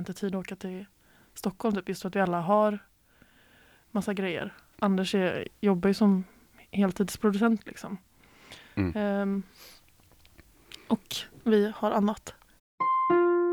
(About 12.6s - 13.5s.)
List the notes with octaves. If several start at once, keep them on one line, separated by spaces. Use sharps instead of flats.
C6
F4